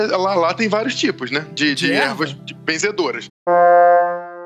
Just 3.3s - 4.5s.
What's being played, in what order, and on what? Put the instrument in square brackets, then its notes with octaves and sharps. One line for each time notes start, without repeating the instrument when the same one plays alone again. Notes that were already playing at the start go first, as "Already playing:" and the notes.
[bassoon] F3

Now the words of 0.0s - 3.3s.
lá, lá tem vários tipos, né? De, de De erva? ervas de benzedoras.